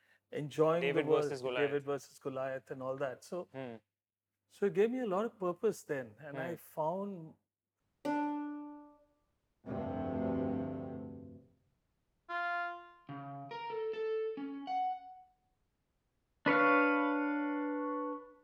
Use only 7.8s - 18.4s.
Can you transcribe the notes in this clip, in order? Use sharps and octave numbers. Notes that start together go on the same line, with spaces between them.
D4
F1 D2 G2 C3
F4
C#3
A#4
A4
A4
C#4
F#5
D4 B4 C#5 F5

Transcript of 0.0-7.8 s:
enjoying David the world, versus Goliath. David versus Goliath, and all that. So, Hmm. so it gave me a lot of purpose then, and I found